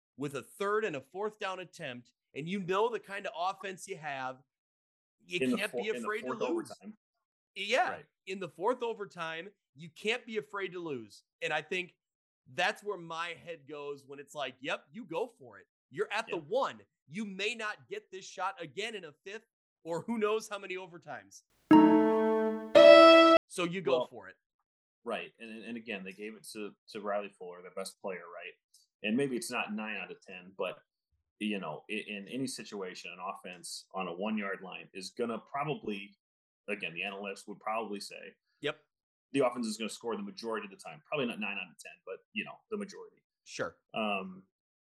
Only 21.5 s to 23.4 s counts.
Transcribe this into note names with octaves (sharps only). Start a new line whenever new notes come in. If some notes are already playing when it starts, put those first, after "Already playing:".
A3 D#4 A#5
E4 D5 E5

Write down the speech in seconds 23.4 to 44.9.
So you go well, for it. Right. And and again, they gave it to to Riley Fuller, the best player, right? And maybe it's not nine out of ten, but you know, in, any situation, an offense on a one yard line is going to probably, again, the analysts would probably say, yep, the offense is going to score the majority of the time. Probably not nine out of 10, but, you know, the majority. Sure. Um,